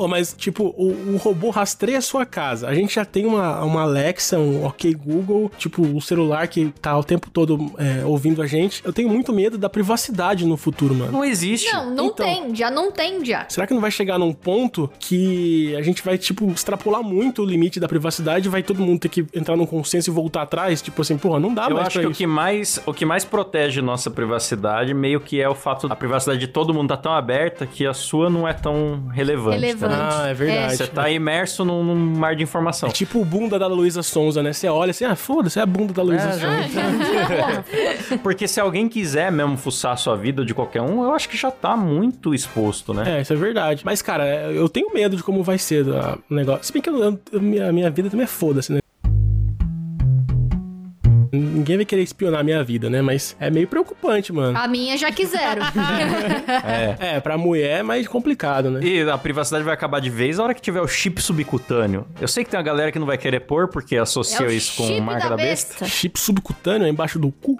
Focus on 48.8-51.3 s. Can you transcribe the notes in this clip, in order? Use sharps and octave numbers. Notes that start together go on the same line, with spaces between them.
G#1
E3
C3
E1
F#3
A#2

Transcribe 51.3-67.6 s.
Ninguém vai querer espionar a minha vida, né? Mas é meio preocupante, mano. A minha já quiseram. É. É, pra mulher é mais complicado, né? E a privacidade vai acabar de vez na hora que tiver o chip subcutâneo. Eu sei que tem uma galera que não vai querer pôr porque associa É isso com marca da, besta. besta. Chip subcutâneo embaixo do cu.